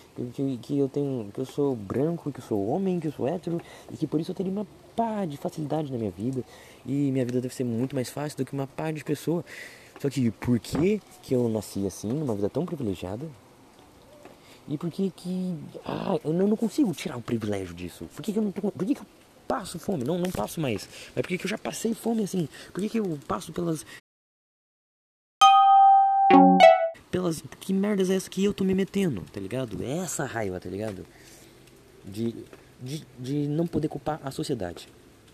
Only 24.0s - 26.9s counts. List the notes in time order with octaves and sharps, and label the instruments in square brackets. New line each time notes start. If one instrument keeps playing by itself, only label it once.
[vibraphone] G5 [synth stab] D#6
[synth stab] F#3 C#4
E5 F#5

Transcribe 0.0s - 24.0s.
que, que eu tenho. que eu sou branco, que eu sou homem, que eu sou hétero, e que por isso eu teria uma pá de facilidade na minha vida. E minha vida deve ser muito mais fácil do que uma pá de pessoa. Só que por que, que eu nasci assim, numa vida tão privilegiada? E por que que. Ah, eu não consigo tirar o privilégio disso? Por que, que eu não tô, Por que, que eu passo fome, não, não passo mais. Mas por que, que eu já passei fome assim? Por que, que eu passo pelas.